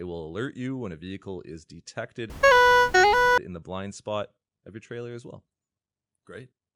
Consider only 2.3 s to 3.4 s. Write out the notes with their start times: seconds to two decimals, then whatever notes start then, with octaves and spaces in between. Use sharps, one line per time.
2.43 C#5
2.51 B4
2.94 F#4
3.04 G#4
3.13 B4